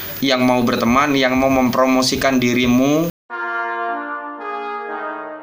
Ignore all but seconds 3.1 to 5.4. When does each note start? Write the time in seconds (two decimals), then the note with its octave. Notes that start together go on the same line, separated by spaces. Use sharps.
3.30 A#3 F4
3.88 D4
4.38 A#3 G#4
4.87 A2 D#3 D#4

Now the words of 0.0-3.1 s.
yang mau berteman, yang mau mempromosikan dirimu